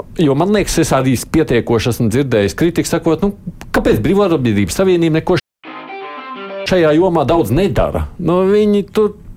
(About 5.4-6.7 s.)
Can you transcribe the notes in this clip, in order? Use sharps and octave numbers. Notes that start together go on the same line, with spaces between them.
D#3 C4
G4
D3
C4
G3
G3 D5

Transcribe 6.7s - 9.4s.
šajā jomā daudz nedara? Nu, viņi tur